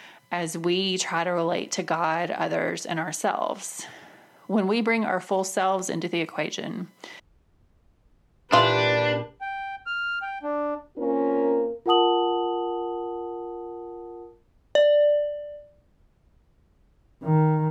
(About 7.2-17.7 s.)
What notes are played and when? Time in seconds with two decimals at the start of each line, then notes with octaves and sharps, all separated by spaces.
8.52 A#2 E3 D4 F4 G4 B4
9.41 G5
9.87 F6
10.22 G5
10.43 D4
10.98 A#3 C4 C#4 F4 A#4
11.86 F4 A#4 F#5 A5 D#6 F#7
14.75 D5
17.24 D#3